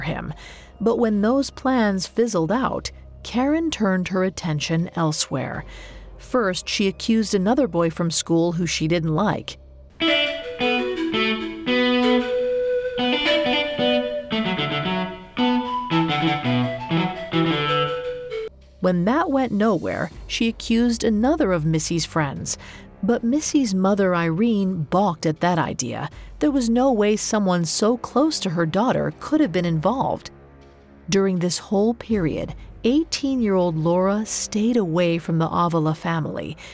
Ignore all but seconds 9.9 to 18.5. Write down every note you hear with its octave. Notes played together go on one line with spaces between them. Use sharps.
E4
D4 E5
E5
B4
B3 A4
F#4
E4
A3 F#4
E4
B3 F#4
A4
B4
B3
D4
E4 D5
B3
D4
B3
A3 E5
F#3
D3
D3
F#3
B3 A5
B5
E3 A5
D3 F#5
E3
D3 F#5
B2 E5
E5
A5
E3
F#3 F#5
E5
E3 F#4
E3
D3 A4
B4
B4
B4
A4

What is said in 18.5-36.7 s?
When that went nowhere, she accused another of Missy's friends. But Missy's mother, Irene, balked at that idea. There was no way someone so close to her daughter could have been involved. During this whole period, 18 year old Laura stayed away from the Avila family.